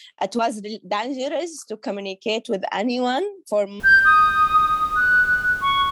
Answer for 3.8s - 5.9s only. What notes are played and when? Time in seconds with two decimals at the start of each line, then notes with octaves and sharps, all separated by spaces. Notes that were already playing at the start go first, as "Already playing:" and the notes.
3.84 G6
4.05 D#6
4.96 F#6
5.62 C#6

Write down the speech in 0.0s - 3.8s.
It was dangerous to communicate with anyone for,